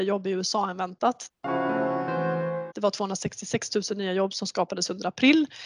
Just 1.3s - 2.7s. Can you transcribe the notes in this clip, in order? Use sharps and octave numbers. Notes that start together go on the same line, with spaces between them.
C#3 F3 C#4 E4 F#4 F5 C#6
A3 C4
E3 C5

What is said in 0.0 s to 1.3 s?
jobb i USA än väntat.